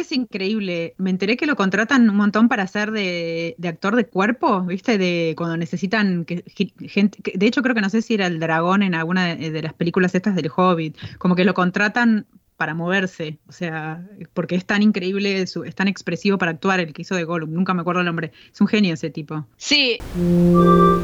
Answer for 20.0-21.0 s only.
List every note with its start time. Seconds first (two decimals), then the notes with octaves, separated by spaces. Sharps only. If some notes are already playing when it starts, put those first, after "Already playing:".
20.15 F3
20.56 C2 G4 D6